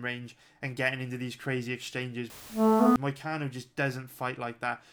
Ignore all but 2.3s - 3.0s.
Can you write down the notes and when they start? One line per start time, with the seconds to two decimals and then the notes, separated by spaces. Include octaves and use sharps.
2.52 A3
2.81 B3